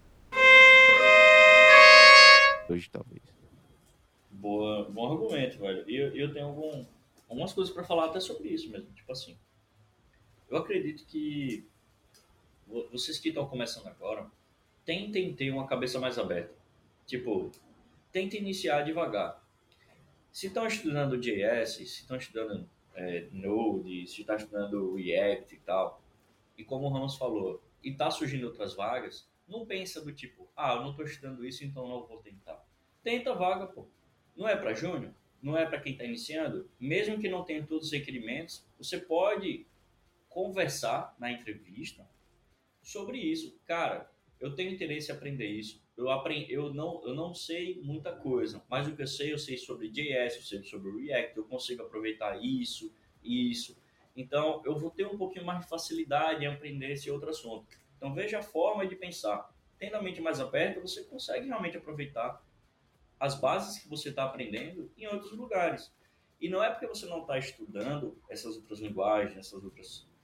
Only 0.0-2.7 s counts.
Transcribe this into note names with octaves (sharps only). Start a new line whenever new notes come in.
C5
C5 D#5
C#5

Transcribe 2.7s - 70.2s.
hoje, talvez. Boa, bom argumento, velho. E eu, eu tenho algum, algumas coisas para falar até sobre isso mesmo. Tipo assim, eu acredito que vocês que estão começando agora, tentem ter uma cabeça mais aberta. Tipo, tentem iniciar devagar. Se estão estudando JS, se estão estudando é, Node, se está estudando React e tal, e como o Ramos falou, e está surgindo outras vagas, não pensa do tipo, ah, eu não estou estudando isso, então não vou tentar. Tenta vaga, pô. Não é para júnior, não é para quem está iniciando, mesmo que não tenha todos os requerimentos, você pode conversar na entrevista sobre isso. Cara, eu tenho interesse em aprender isso. Eu, aprendi, eu, não, eu não sei muita coisa, mas o que eu sei, eu sei sobre JS, eu sei sobre React, eu consigo aproveitar isso, isso. Então, eu vou ter um pouquinho mais de facilidade em aprender esse outro assunto. Então, veja a forma de pensar. Tendo a mente mais aberta, você consegue realmente aproveitar as bases que você está aprendendo em outros lugares. E não é porque você não está estudando essas outras linguagens, essas outras